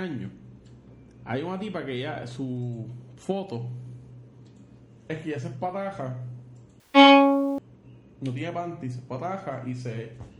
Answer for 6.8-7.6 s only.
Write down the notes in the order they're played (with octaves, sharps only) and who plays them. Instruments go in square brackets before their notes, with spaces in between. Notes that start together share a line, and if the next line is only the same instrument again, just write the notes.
[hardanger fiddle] C#4